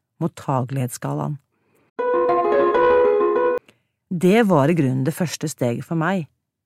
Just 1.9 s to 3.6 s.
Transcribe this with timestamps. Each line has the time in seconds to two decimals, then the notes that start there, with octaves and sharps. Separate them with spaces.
1.99 B4
2.14 F4
2.29 F4 F5
2.44 G#4
2.52 C#5
2.59 F4
2.74 F4 B4
2.90 G#4
3.04 G#4
3.20 F4
3.35 B4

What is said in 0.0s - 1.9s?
mottagelighetsskalaen.